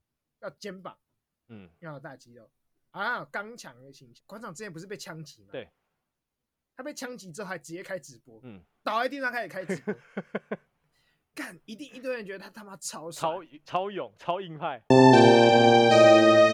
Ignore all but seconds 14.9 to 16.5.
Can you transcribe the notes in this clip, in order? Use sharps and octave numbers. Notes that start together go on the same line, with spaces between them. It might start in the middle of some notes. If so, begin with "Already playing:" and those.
Already playing: C3 A5
A#2 G5
A#2
A2 D#5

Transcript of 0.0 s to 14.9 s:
要肩膀，嗯，要有大肌肉，啊，刚强的形象。馆长之前不是被枪击吗？对，他被枪击之后还直接开直播，嗯，倒在地上开始开直播。干，一定一堆人觉得他他妈超超超勇、超硬派。